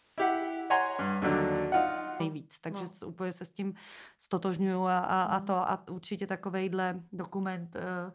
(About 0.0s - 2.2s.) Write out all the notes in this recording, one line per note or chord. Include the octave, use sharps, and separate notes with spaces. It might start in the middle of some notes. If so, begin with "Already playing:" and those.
E4 G4 F#5
C#5 F#5 G#5 A#5 C6
G2
D#2 D3 F#3 D4
D#4 F4 F#5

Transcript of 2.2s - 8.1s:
nejvíc. Takže no. úplně se s tím stotožňuju a, a, a to a určitě takovejhle dokument uh,